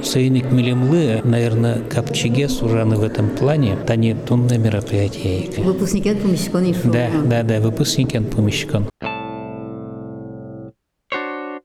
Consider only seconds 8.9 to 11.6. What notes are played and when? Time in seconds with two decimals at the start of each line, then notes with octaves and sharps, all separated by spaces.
9.02 C2 A2 A5
11.12 D4 F#4 C5 C#5